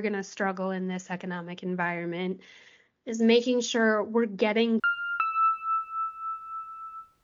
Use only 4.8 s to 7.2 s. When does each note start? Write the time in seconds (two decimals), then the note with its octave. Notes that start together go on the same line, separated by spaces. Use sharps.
4.84 F6
5.20 E6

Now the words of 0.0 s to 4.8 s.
going to struggle in this economic environment, is making sure we're getting